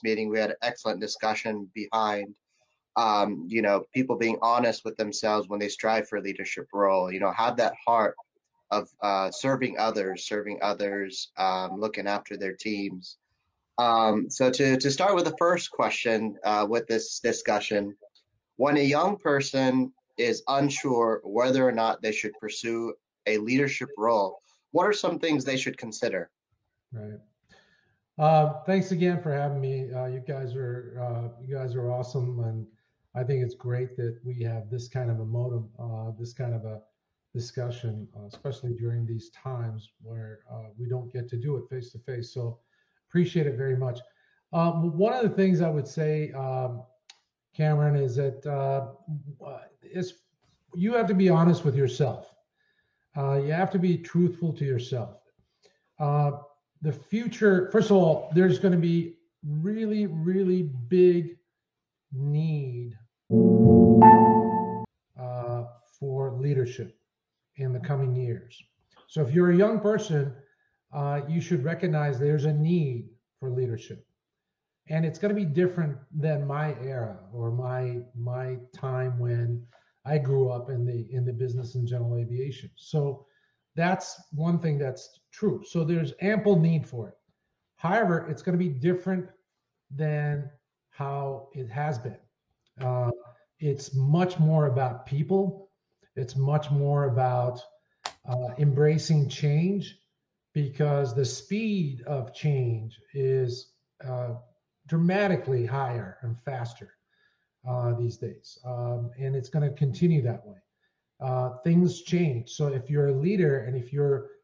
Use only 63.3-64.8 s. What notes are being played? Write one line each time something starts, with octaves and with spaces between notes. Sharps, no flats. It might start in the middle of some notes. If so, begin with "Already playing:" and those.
Already playing: A#2 F#3 A3
A#2 F#3 A3
A5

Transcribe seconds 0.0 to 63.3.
meeting, we had an excellent discussion behind. Um, you know, people being honest with themselves when they strive for a leadership role. You know, have that heart of uh, serving others, serving others, um, looking after their teams. Um, so to, to start with the first question uh, with this discussion, when a young person is unsure whether or not they should pursue a leadership role, what are some things they should consider? Right. Uh, thanks again for having me. Uh, you guys are uh, you guys are awesome, and I think it's great that we have this kind of a modem, uh, this kind of a discussion, uh, especially during these times where uh, we don't get to do it face to face. So appreciate it very much. Um, one of the things I would say, um, Cameron, is that uh, is you have to be honest with yourself. Uh, you have to be truthful to yourself. Uh, the future, first of all, there's going to be really, really big need